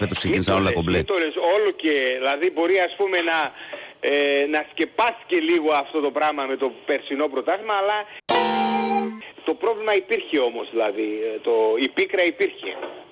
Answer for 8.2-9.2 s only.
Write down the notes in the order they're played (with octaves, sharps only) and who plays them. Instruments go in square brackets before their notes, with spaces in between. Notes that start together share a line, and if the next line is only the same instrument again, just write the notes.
[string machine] A3 C6 [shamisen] F4 B4 [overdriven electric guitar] G4 A#4 [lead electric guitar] G5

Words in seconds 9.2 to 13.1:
το πρόβλημα υπήρχε όμως, δηλαδή, ε, το, η πίκρα υπήρχε.